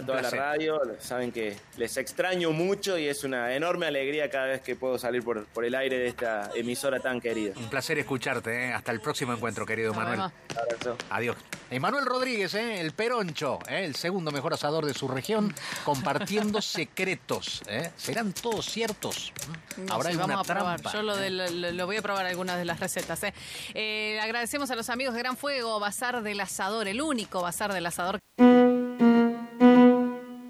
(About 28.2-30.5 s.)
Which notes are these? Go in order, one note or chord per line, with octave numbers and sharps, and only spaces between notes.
B3
A#3
B3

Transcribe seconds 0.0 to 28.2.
toda la radio. Saben que les extraño mucho y es una enorme alegría cada vez que puedo salir por, por el aire de esta emisora tan querida. Un placer escucharte. ¿eh? Hasta el próximo encuentro, querido Manuel. Abrazo. Adiós. Emanuel Rodríguez, ¿eh? el Peroncho, ¿eh? el segundo mejor asador de su región, compartiendo secretos. ¿eh? ¿Serán todos ciertos? Habrá vamos a probar. Yo lo, voy a probar algunas de las recetas. agradecemos a los amigos de Gran Fuego, Bazar del Asador, el único bazar del asador